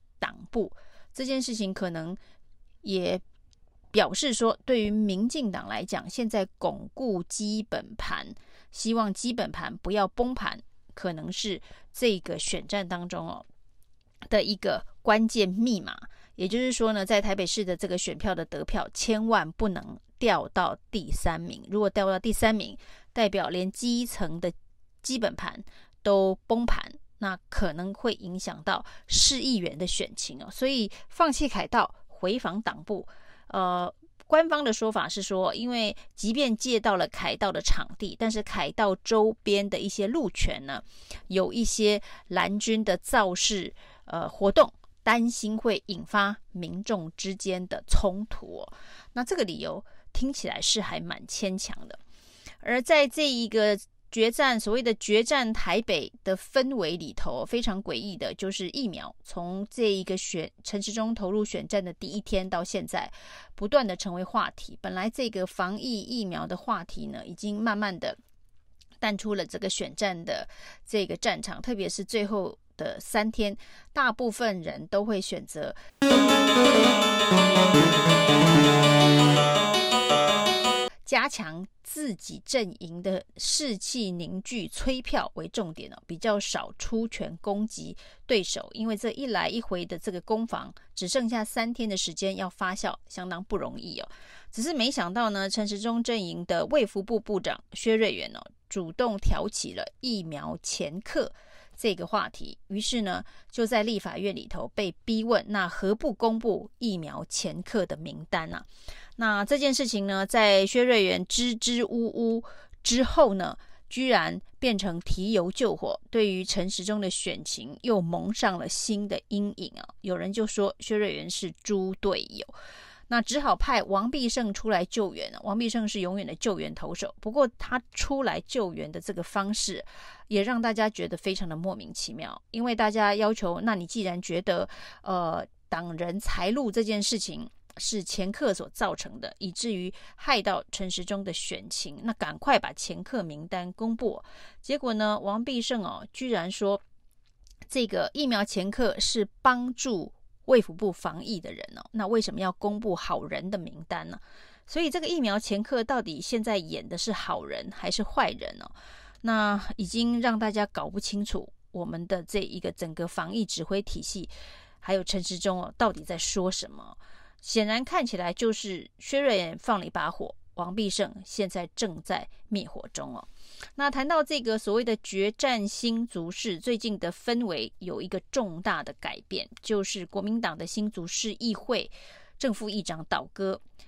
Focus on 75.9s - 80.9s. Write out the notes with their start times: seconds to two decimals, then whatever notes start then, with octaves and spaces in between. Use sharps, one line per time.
76.02 C#4
76.10 G#3 B3
76.29 C#4 A4
76.47 G#3
76.56 B3
76.64 C#4 D4
76.74 A3
76.83 G#3 B3
77.02 A4
77.19 G#3
77.31 F#3
77.37 D4
77.56 F#3 G#3
77.74 D3 A4
77.79 E3
77.92 G#3
78.05 E3
78.09 D4
78.28 D3 G#3
78.41 E3
78.47 A4
78.55 D3
78.64 G#3
78.83 D4
79.00 F#4
79.19 B3
79.36 D3
79.55 G#3
79.74 F#4
79.92 B3
80.10 D3
80.28 G#3
80.46 F#4
80.64 B3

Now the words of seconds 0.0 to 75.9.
党部这件事情，可能也。表示说，对于民进党来讲，现在巩固基本盘，希望基本盘不要崩盘，可能是这个选战当中哦的一个关键密码。也就是说呢，在台北市的这个选票的得票，千万不能掉到第三名。如果掉到第三名，代表连基层的基本盘都崩盘，那可能会影响到市议员的选情哦。所以，放弃凯道，回防党部。呃，官方的说法是说，因为即便借到了凯道的场地，但是凯道周边的一些路权呢，有一些蓝军的造势呃活动，担心会引发民众之间的冲突哦。那这个理由听起来是还蛮牵强的，而在这一个。决战所谓的决战台北的氛围里头，非常诡异的，就是疫苗从这一个选城市中投入选战的第一天到现在，不断的成为话题。本来这个防疫疫苗的话题呢，已经慢慢的淡出了这个选战的这个战场，特别是最后。的三天，大部分人都会选择